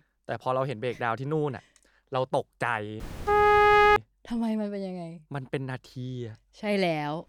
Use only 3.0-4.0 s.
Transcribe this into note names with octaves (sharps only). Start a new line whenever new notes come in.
G#4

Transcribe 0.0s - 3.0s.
แต่พอเราเห็นเบรกดาวที่นู่นอะเราตกใจ